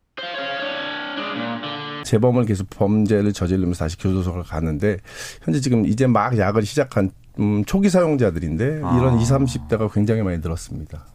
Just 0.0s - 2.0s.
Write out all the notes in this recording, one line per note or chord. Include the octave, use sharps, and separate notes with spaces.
C5 F5
C#5 F5
D4 C#5
G#3 D4
A#2
D3